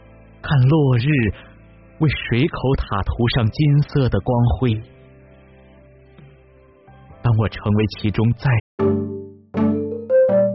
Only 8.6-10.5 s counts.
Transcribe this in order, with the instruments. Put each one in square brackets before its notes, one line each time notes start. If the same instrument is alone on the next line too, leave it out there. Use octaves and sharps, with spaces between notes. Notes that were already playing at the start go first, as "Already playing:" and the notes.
[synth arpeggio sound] G2 D3 A3 D4 [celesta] G4
[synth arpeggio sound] G2 D3 A3 D4 [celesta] A4
[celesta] A4
A#4
C5
[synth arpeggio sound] A#2 G3 A#3 [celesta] D5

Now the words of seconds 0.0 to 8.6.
看落日为水口塔涂上金色的光辉。当我成为其中再